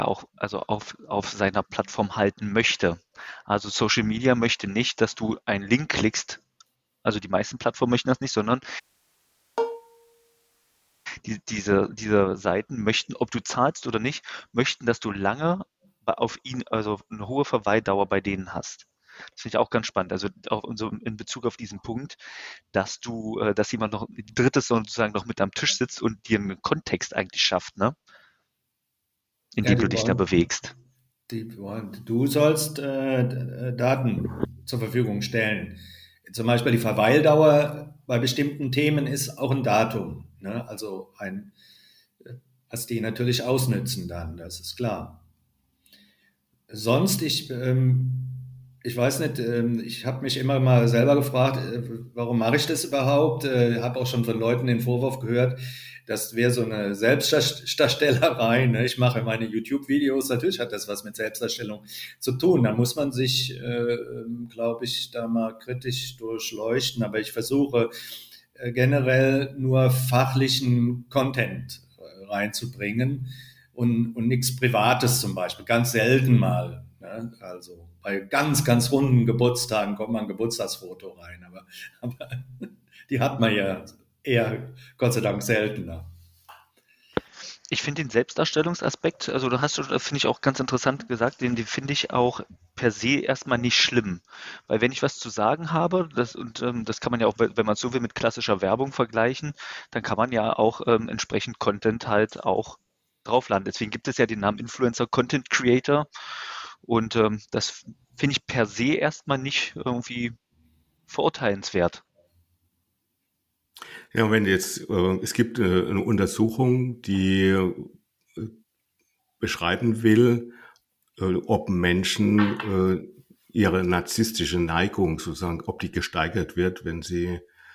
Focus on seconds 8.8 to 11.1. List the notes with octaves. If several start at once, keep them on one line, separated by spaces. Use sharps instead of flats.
A#4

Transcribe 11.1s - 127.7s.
die, diese, diese Seiten möchten, ob du zahlst oder nicht, möchten, dass du lange auf ihn, also eine hohe Verweildauer bei denen hast. Das finde ich auch ganz spannend. Also auch in, so in Bezug auf diesen Punkt, dass du, äh, dass jemand noch drittes sozusagen noch mit am Tisch sitzt und dir einen Kontext eigentlich schafft, ne? In ja, dem du dich da bewegst. Du sollst äh, Daten zur Verfügung stellen. Zum Beispiel die Verweildauer bei bestimmten Themen ist auch ein Datum. Ne? Also ein, was die natürlich ausnützen dann, das ist klar sonst, ich, ähm, ich weiß nicht, ähm, ich habe mich immer mal selber gefragt, äh, warum mache ich das überhaupt? Äh, habe auch schon von Leuten den Vorwurf gehört, das wäre so eine Selbstdarstellerei. Ne? Ich mache meine YouTube-Videos, natürlich hat das was mit Selbstdarstellung zu tun. Da muss man sich, äh, glaube ich, da mal kritisch durchleuchten. Aber ich versuche äh, generell nur fachlichen Content äh, reinzubringen und, und nichts Privates zum Beispiel, ganz selten mal. Ne? Also bei ganz, ganz runden Geburtstagen kommt mal ein Geburtstagsfoto rein, aber, aber die hat man ja eher Gott sei Dank seltener. Ich finde den Selbstdarstellungsaspekt, also da hast du, finde ich auch ganz interessant gesagt, den, den finde ich auch per se erstmal nicht schlimm. Weil wenn ich was zu sagen habe, das, und ähm, das kann man ja auch, wenn man so will, mit klassischer Werbung vergleichen, dann kann man ja auch ähm, entsprechend Content halt auch draufladen. Deswegen gibt es ja den Namen Influencer Content Creator. Und ähm, das finde ich per se erstmal nicht irgendwie verurteilenswert. Ja, wenn jetzt, äh, es gibt äh, eine Untersuchung, die äh, beschreiben will, äh, ob Menschen äh, ihre narzisstische Neigung sozusagen, ob die gesteigert wird, wenn sie